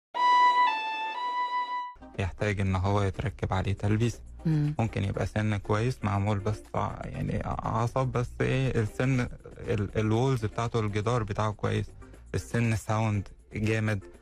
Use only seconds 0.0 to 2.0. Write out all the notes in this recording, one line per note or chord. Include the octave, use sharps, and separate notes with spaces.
B5
A5
B5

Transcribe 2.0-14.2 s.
يحتاج إن هو يتركب عليه تلبيس. مم. ممكن يبقى سن كويس معمول بس يعني عصب بس إيه السن ال- walls بتاعته الجدار بتاعه كويس. السن sound جامد